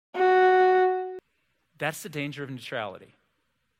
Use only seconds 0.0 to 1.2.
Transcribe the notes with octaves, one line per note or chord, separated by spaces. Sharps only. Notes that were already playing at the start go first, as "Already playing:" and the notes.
F#4